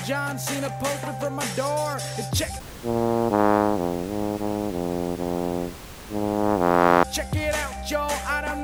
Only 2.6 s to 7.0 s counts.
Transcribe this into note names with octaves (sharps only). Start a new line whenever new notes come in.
A#2
G#2
F2
G#2
G#2
F2
F2
G#2
F2